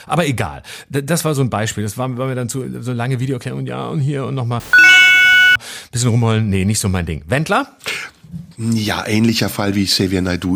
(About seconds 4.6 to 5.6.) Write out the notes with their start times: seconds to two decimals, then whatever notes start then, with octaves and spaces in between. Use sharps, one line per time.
4.73 F#6
4.78 E7
4.84 C#7
4.89 F#7
4.94 C#7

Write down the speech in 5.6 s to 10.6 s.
ein bisschen rumholen. Nee, nicht so mein Ding. Wendler? Ja, ähnlicher Fall wie Xavier Naidoo.